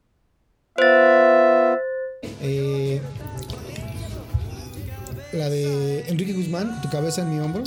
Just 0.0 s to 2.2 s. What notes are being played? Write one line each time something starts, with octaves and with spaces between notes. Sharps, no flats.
B3 F4 C5 E5 A6